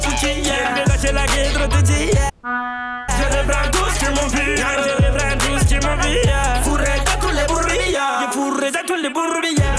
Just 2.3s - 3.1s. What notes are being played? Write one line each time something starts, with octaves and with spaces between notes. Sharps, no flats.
B3